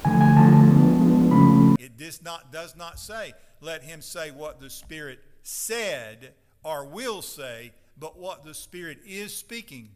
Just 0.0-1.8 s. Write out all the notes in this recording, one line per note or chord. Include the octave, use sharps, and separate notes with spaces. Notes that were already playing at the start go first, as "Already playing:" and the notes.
D3 F3 A3 G#5
G#5
D3 F3 A3 A5
F3 G#3 B3 D4
F3 G#3 B3 D4
C#3 F3 A3 C#4 B5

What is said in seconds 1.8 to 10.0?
It does not, does not say, let him say what the Spirit said or will say, but what the Spirit is speaking.